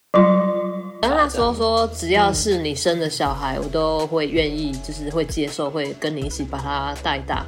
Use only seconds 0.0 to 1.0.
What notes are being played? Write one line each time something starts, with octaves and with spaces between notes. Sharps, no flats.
F#3 G3 F4